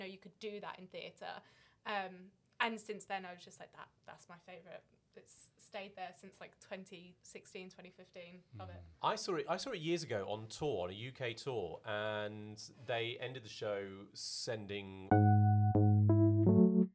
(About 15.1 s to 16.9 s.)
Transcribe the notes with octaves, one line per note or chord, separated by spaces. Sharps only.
G#2 F#5
G#2
E4
F#3 A3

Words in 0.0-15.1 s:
know you could do that in theatre. Um, and since then i was just like that that's my favorite it's stayed there since like 2016 2015 love it hmm. I saw it. I saw it years ago on tour, on a UK tour, and they ended the show sending